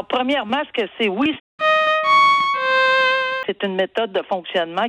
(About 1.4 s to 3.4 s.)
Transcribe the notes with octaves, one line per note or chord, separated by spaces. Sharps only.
D#5
C#6
C5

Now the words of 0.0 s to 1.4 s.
premièrement, ce que c'est, oui,